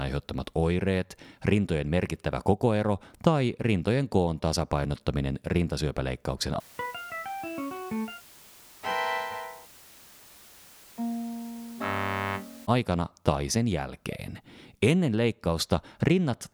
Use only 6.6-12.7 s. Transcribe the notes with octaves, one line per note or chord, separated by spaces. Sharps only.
B4
F5
E5
G5
E4
C#4
F#4
A3
F5
A#4 B4 E5 G5 A5 C6
A#3
G2 C#4 D#5 E6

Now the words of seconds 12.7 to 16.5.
aikana tai sen jälkeen. Ennen leikkausta rinnat